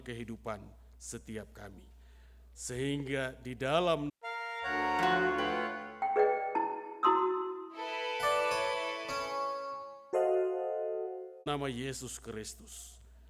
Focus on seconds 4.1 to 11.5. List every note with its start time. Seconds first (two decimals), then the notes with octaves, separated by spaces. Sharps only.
4.24 A#4 F5
4.64 D2 C#5 F#5 A#5
4.99 F3 F4 F#4
5.38 A3 B4 C#5 F#5 G5
6.02 G5
6.16 G#4 B4 D5 D#5 G5
6.55 E4 A5
7.03 E4 F#4 A5 C6 D#6 E6
7.74 E4 A4 B4
8.20 D5 F#5
8.51 C#5
9.09 C#4
10.13 F#4 A4 C5 D#5 F5 F#5